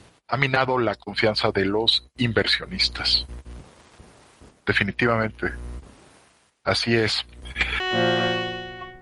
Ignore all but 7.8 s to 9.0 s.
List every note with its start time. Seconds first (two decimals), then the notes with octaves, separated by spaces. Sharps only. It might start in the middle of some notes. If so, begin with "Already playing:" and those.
Already playing: F#4
7.92 A#2 F3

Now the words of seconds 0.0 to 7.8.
ha minado la confianza de los inversionistas. Definitivamente. Así es.